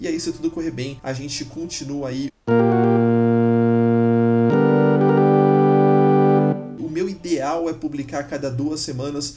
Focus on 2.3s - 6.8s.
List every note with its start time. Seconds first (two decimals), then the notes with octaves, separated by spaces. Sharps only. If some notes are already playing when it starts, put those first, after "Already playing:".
2.47 A#2 A#3 A#4
2.59 G4
2.72 F#4
2.84 G4
4.50 D3 G3 B3 A#4
5.01 G4
5.09 A#4
5.17 G4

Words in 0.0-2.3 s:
E aí, se tudo correr bem, a gente continua aí.